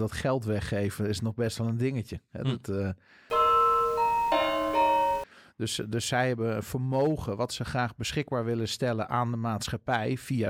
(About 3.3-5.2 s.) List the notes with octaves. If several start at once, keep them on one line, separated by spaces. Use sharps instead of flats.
A#4 D#5 C6 E6
A#5
D#4 C#5 D#5 E5 G5 C6
G#4 C#5 A#5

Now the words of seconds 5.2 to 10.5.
dus, dus zij hebben vermogen wat ze graag beschikbaar willen stellen aan de maatschappij via